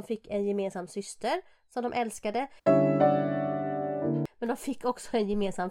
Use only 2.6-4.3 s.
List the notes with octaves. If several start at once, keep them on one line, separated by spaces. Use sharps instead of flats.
D3 G3 C#4 E4 C#5 E5
D5 F#5
D3 A#3 E4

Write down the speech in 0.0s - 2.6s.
fick en gemensam syster som de älskade,